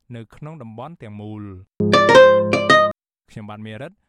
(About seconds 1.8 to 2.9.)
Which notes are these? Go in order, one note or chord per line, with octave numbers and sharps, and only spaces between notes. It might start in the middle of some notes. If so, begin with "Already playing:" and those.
Already playing: G#2 F3 G#3
D5
A#4
C5
D5
D#5